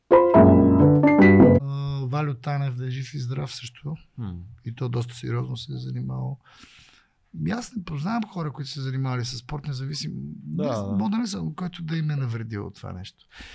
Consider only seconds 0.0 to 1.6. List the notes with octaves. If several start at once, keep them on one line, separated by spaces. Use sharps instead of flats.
F4 C5 B5
A#1 F#2 G#3 A#4 E5 B5
D3 B4
D4 C7
G2 F#4 B6
F#1 B4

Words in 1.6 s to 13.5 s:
Валю Танев да е жив и здрав също. Хм. И то доста сериозно се е занимавал. И Аз не познавам хора, които се занимавали с спорт, независимо. Да, Да, да. Мога да не съм, който да им е навредил от това нещо.